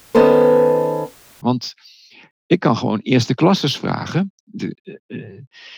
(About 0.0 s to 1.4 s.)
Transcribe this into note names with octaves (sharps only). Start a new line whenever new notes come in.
D#3 B3 C#4 A4 C5